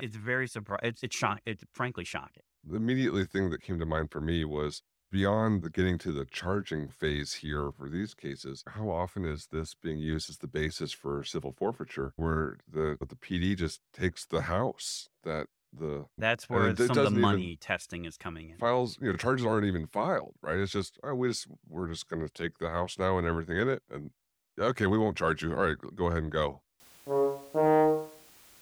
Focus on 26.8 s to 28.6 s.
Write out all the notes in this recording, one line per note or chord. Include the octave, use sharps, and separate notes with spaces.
C#3
D#3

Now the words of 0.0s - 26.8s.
It's very surprising. It's, it's shock. It's frankly shocking. the immediately thing that came to mind for me was beyond the getting to the charging phase here for these cases how often is this being used as the basis for civil forfeiture where the the pd just takes the house that the That's where it some of doesn't the even- money testing is coming in. files you know charges aren't even filed right it's just oh, we just we're just going to take the house now and everything in it and okay we won't charge you all right go ahead and go